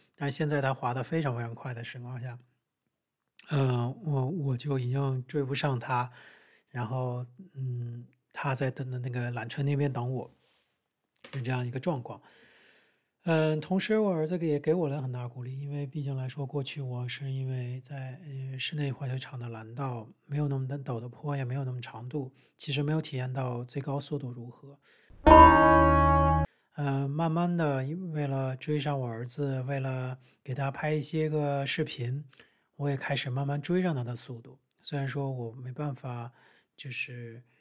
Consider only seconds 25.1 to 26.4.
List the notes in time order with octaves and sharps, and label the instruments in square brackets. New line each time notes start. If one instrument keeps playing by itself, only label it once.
[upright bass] D#2 [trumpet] C#4 [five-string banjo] D#4 [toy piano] E4 B5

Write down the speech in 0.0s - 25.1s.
但现在他滑得非常非常快的情况下，嗯，我我就已经追不上他，然后嗯，他在等的那个缆车那边等我，是这样一个状况。嗯，同时我儿子也给我了很大鼓励，因为毕竟来说，过去我是因为在室内滑雪场的蓝道没有那么的陡的坡，也没有那么长度，其实没有体验到最高速度如何。